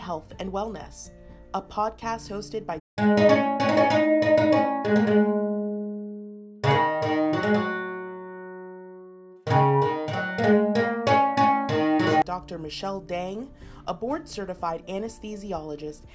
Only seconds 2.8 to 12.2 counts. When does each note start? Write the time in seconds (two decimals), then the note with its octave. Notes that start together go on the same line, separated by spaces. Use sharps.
2.98 G#3
3.17 D#4
3.29 C#4
3.60 C#4
3.69 D#4
3.77 C#4
3.90 D#4
4.22 D#4
4.37 D#4
4.52 C#4
4.85 G#3
4.96 A#3
5.07 G#3
6.64 C#3
6.71 D#3
7.02 D#3
7.33 F#3
7.43 G#3
7.54 F#3
9.47 D#3
9.50 C#3
9.82 D#3
10.08 D#3
10.13 F#3
10.38 A#3
10.44 G#3
10.75 A#3
11.07 C#4
11.37 C#4
11.69 D#3
11.99 F#3
12.07 D#3